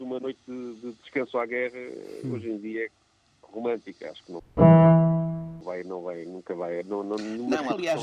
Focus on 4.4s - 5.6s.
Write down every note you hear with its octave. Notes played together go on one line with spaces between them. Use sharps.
E3